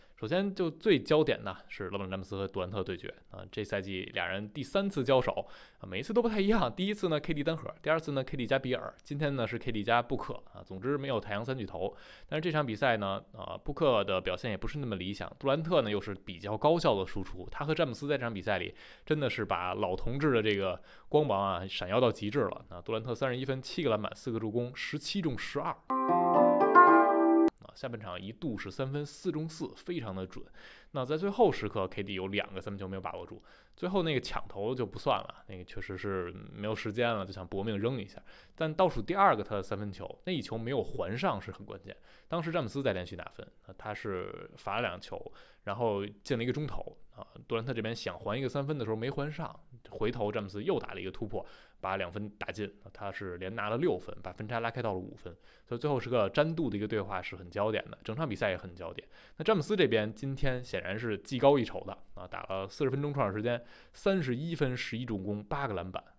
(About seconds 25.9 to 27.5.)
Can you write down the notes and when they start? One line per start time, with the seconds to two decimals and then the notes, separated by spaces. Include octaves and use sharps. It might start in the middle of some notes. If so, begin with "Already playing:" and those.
Already playing: C4 G4
26.08 F3
26.34 B3 D4
26.60 A3 G4
26.75 F4
26.87 E4 G4